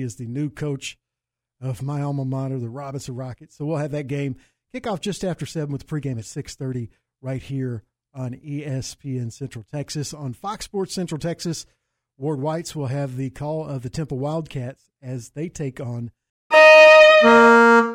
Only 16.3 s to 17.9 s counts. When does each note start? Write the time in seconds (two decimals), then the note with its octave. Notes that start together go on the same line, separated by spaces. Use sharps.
16.52 D#5 A#5
17.23 A#3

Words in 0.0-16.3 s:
is the new coach of my alma mater, the Robinson Rockets. So we'll have that game kickoff just after seven with the pregame at six thirty right here on ESPN Central Texas on Fox Sports Central Texas. Ward Whites will have the call of the Temple Wildcats as they take on